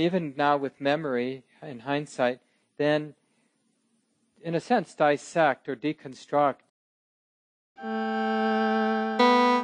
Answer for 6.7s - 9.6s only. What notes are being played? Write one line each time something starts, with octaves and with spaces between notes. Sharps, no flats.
A3 G5
B3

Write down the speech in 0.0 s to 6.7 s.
even now with memory, in hindsight, then in a sense, dissect or deconstruct